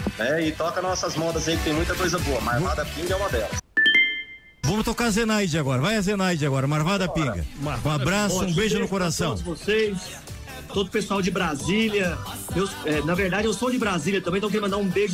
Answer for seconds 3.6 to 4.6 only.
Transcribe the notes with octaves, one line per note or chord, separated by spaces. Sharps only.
A6
G7
C7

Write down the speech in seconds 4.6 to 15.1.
Vamos tocar a Zenaide agora. Vai a Zenaide agora, Marvada Pinga. Um abraço, um beijo no coração. Todos vocês, todo o pessoal de Brasília. Eu, é, na verdade, eu sou de Brasília também, então eu queria mandar um beijo